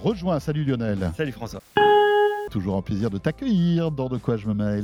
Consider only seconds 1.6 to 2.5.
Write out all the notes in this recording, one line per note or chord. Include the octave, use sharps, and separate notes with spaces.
G#4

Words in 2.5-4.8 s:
Toujours un plaisir de t'accueillir dans De quoi je me mêle.